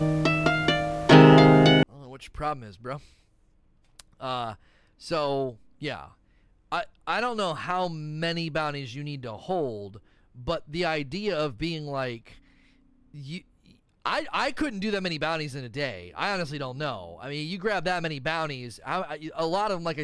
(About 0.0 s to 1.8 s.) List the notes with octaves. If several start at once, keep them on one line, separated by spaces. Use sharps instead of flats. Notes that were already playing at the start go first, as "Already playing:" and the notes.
Already playing: D#3 D5
E5
F5
D5
C3 D#3 G#3 E5
F5
F#5